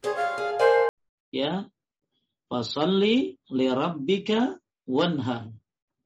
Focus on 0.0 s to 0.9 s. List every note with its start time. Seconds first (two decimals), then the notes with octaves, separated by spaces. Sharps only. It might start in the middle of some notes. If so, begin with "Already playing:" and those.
0.04 G3 G#4 C5 C#5
0.16 F5
0.38 G#4
0.59 A#4 C5 D5 G#5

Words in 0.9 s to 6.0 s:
Ya, fasalli li rabbika wanhar.